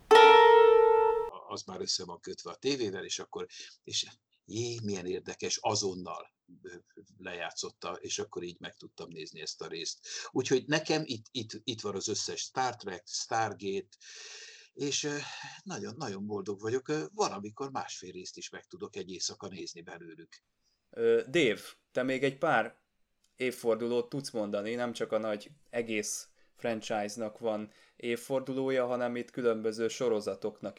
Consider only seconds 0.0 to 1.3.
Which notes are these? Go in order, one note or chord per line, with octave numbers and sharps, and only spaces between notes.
A4 A#4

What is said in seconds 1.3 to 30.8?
az már össze van kötve a tévével, és akkor és jé, milyen érdekes, azonnal lejátszotta, és akkor így meg tudtam nézni ezt a részt. Úgyhogy nekem itt, itt, itt van az összes Star Trek, Stargate, és nagyon, nagyon boldog vagyok. Van, amikor másfél részt is meg tudok egy éjszaka nézni belőlük. Dév, te még egy pár évfordulót tudsz mondani, nem csak a nagy egész franchise-nak van évfordulója, hanem itt különböző sorozatoknak